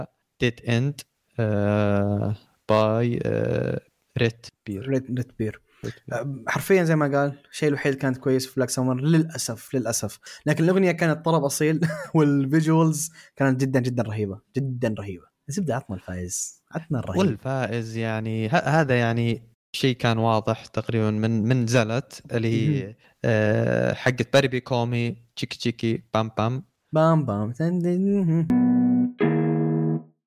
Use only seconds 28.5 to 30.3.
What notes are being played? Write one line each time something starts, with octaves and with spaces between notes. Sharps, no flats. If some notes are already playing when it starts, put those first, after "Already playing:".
Already playing: A#2 F#3 B3
D#3 F#3 A#3 E4 G#4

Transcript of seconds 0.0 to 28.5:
آه، اتماناكا ديد اند by RetBear RetBear حرفيا زي ما قال الشيء الوحيد كانت كويس في Black Summoner للأسف للأسف. لكن الأغنية كانت طرب أصيل وال visuals كانت جدا جدا رهيبة جدا رهيبة. زبده عطنا الفايز عطنا الرهيب. والفائز يعني ه- هذا يعني شيء كان واضح تقريبا من من نزلت اللي هي آه، حقة باريبي كومي تشيكي تشيكي بام بام بام بام.